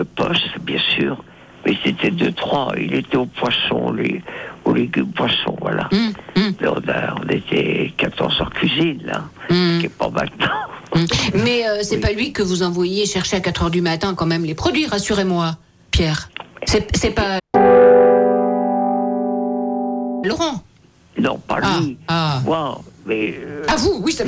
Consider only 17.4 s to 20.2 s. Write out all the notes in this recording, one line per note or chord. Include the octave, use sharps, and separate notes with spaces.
G3 B3 G4 G#4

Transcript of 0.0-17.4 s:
poste, bien sûr, mais c'était deux, trois. Il était aux poissons, les, aux légumes poissons, voilà. Hum, hum, Mais on, a- on était 14 en cuisine, là, hum, qui est pas maintenant. Mais euh, c'est pas lui que vous envoyez chercher à 4 heures du matin quand même les produits, rassurez-moi, Pierre. C'est pas